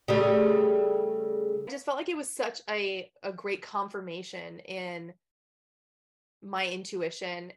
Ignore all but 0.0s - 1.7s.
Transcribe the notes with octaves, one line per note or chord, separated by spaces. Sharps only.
C#3 G3 A3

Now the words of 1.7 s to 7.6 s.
just felt like it was such a a great confirmation in my intuition